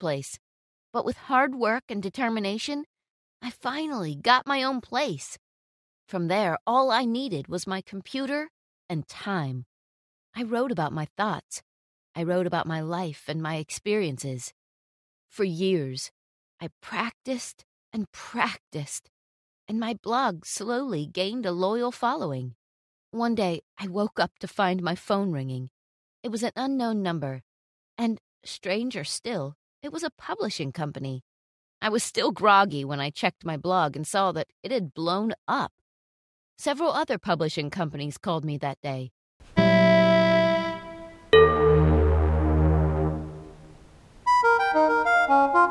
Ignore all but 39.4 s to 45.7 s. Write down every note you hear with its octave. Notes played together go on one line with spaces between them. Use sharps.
A#2 F#3 G3 E4 E5
D#2 A4
B5
A#4
G5
D#4
A#4
F5
C#4
F4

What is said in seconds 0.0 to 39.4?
place. But with hard work and determination, I finally got my own place. From there, all I needed was my computer and time. I wrote about my thoughts. I wrote about my life and my experiences. For years, I practiced and practiced, and my blog slowly gained a loyal following. One day, I woke up to find my phone ringing. It was an unknown number, and, stranger still, it was a publishing company. I was still groggy when I checked my blog and saw that it had blown up. Several other publishing companies called me that day.